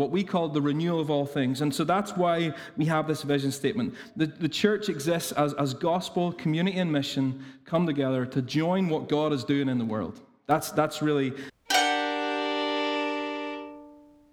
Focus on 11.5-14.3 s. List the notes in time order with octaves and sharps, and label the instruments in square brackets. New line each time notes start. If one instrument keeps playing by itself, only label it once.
[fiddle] D4 A#4 [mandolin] G4 F#5